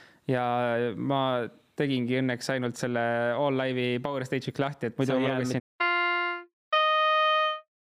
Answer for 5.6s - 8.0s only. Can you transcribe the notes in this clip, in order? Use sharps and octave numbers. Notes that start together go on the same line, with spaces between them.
F4
D#5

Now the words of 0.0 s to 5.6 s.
ja ma tegingi õnneks ainult selle All Live'i Power Stage'i lahti, et muidu ma lugesin.